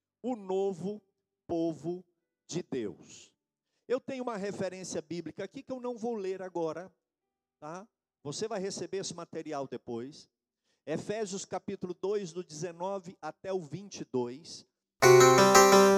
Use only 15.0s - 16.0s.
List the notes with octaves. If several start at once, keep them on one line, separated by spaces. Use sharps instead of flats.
C3 F#4
C4
G3
C4 G4
G3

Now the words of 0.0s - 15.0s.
o novo povo de Deus. Eu tenho uma referência bíblica aqui que eu não vou ler agora, tá? Você vai receber esse material depois. Efésios capítulo 2, do 19 até o 22.